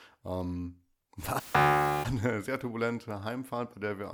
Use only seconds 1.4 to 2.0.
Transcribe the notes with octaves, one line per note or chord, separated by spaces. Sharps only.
D2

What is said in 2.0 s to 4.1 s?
eine sehr turbulente Heimfahrt, bei der wir